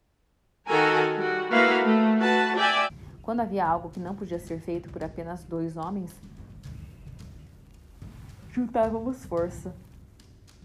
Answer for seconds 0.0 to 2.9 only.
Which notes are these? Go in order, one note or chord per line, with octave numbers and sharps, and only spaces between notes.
D#3 F#4 A4 A#4 G#5
G3 F#4
A3 A#3 E4 F#4 B4 F5
A3
F#4 B4 A5
D5 E5 G5 G#5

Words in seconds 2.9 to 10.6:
Quando havia algo que não podia ser feito por apenas dois homens, juntávamos força.